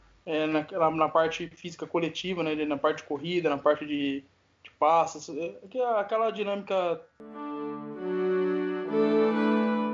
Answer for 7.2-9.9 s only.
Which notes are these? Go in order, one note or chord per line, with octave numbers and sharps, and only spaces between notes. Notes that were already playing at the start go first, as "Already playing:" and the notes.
Already playing: D3 A3
D4
F#3 D4 F#4
E3 A3 D4 A4
B4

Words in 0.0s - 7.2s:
é, na, na, parte física coletiva, né, na parte de corrida, na parte de, de é, é aquela dinâmica